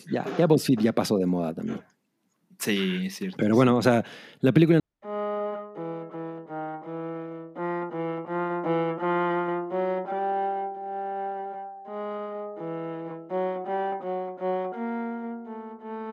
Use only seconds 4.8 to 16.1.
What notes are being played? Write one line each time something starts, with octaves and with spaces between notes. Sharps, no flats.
G#3
E3
E3
D#3
E3
F3
E3
F3
E3
F3
F#3
G3
G3
G#3
E3
F#3
G3
F#3
F#3
A#3
A3
A3